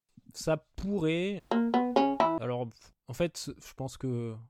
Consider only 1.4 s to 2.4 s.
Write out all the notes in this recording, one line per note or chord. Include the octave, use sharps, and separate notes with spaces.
A#3
B3
C#3 C#4
E3 E4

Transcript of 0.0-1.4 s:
Ça pourrait.